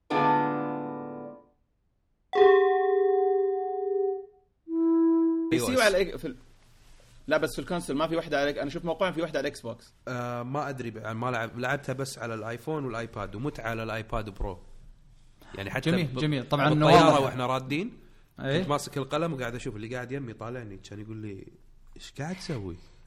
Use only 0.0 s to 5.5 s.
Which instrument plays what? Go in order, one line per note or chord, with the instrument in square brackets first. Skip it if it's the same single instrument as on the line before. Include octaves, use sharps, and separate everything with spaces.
[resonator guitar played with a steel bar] A2 D3 G#3 B3 D4 F4
[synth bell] G4 G#4 F#5
[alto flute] E4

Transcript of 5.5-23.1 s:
البي أو سي اس وعلى في ال... لا بس في الكونسول ما في واحدة على أنا أشوف موقعهم في واحدة على الاكس بوكس آه ما أدري ب- ما لعب لعبتها بس على الآيفون والآيباد ومت على الآيباد برو يعني حتى جميل، ب- جميل. طبعاً بالطيارة واضح. وإحنا رادين إيه؟ كنت ماسك القلم وقاعد أشوف اللي قاعد يمي طالعني كان يقول لي إيش قاعد تسوي؟